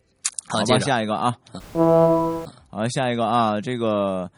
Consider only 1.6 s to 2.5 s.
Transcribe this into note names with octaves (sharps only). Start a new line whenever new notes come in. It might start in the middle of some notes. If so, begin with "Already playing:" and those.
E3